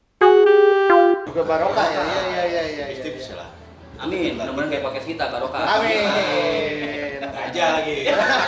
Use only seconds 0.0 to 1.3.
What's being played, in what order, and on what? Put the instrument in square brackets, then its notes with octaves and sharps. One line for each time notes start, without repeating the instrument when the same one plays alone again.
[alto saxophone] F#4 [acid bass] G#4
[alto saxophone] G4
[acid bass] F4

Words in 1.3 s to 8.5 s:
Juga barokah ya. Iya iya iya iya. Tips-tips iya. lah. Amin mudah-mudahan kayak podcast kita barokah Amin. Raja lagi.